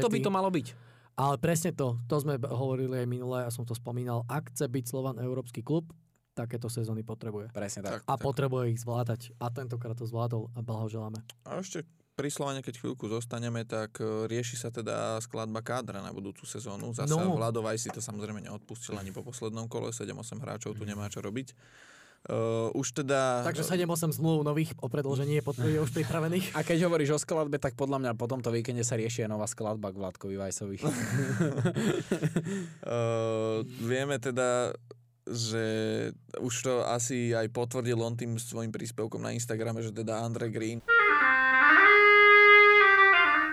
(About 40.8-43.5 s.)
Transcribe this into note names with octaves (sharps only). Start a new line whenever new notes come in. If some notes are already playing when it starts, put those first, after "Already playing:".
A#4
G#4
D4
C4
C4
D4
D#4
G4
G#4
G4
G4
F4
D4
D#4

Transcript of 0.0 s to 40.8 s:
takto by to malo byť. Ale presne to, to sme hovorili aj minule, ja som to spomínal. Ak chce byť Slovan európsky klub, takéto sezóny potrebuje. Presne tak. A tak. potrebuje ich zvládať. A tentokrát to zvládol a blahoželáme. A ešte pri Slovane, keď chvíľku zostaneme, tak e, rieši sa teda skladba kádra na budúcu sezónu. Zasa no. Vladovaj si to samozrejme neodpustil ani po poslednom kole, 7-8 hráčov tu nemá čo robiť. Uh, už teda... Takže 7-8 zmluv nových o predložení je, je už pripravených. A keď hovoríš o skladbe, tak podľa mňa po tomto víkende sa rieši aj nová skladba k Vládkovi Vajsovi. uh, vieme teda že už to asi aj potvrdil on tým svojim príspevkom na Instagrame, že teda Andre Green